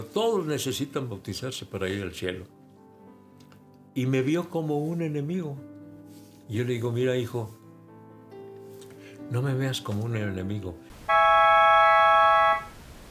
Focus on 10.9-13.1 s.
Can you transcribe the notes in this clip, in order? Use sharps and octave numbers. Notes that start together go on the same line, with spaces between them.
E5 G#5 C#6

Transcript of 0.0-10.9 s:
Todos necesitan bautizarse para ir al cielo. Y me vio como un enemigo. Yo le digo, mira, hijo, no me veas como un enemigo.